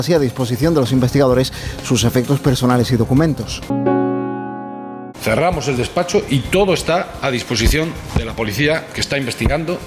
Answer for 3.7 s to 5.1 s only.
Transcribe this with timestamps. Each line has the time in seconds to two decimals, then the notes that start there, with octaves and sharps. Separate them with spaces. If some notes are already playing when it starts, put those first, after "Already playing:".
Already playing: B2 G#3 C#4
3.86 C#4 F#4